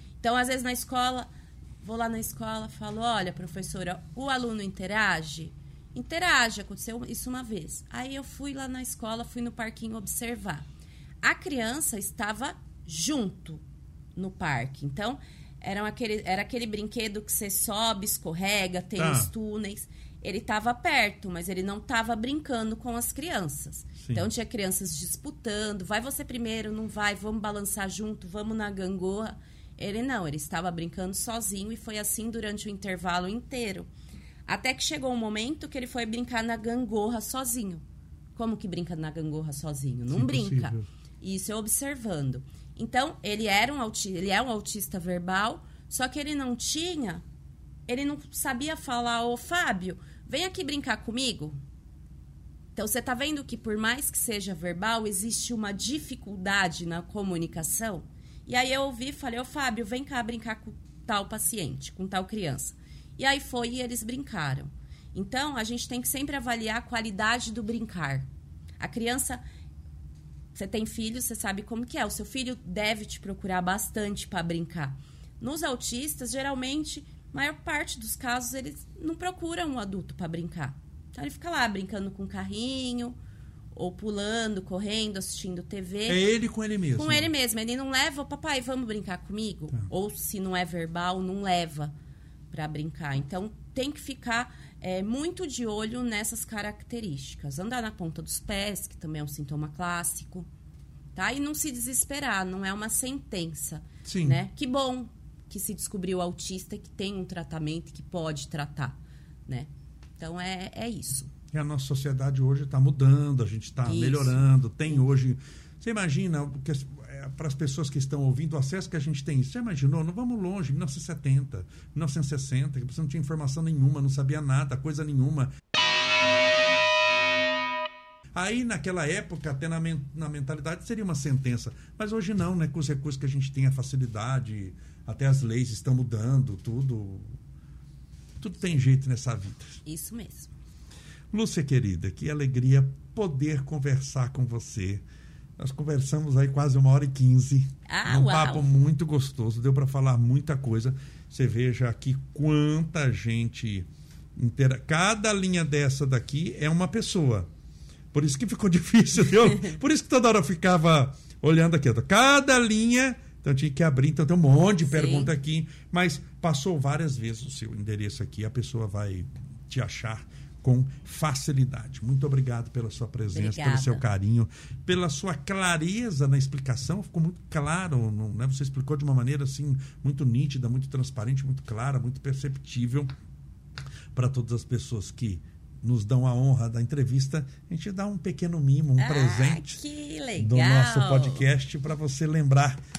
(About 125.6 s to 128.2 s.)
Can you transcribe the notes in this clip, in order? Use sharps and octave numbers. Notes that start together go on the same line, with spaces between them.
D#5 B5